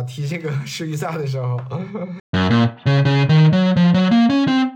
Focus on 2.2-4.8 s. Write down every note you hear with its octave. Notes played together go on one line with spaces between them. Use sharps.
F#2
A#2
C#3
C#3
D#3
F#3
F3
F#3
A#3
C#4
C4